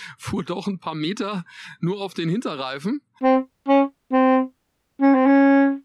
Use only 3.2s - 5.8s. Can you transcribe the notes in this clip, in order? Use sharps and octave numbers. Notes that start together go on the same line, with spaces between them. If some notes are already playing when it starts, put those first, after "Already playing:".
C4
C#4
C4
C#4
C4
C#4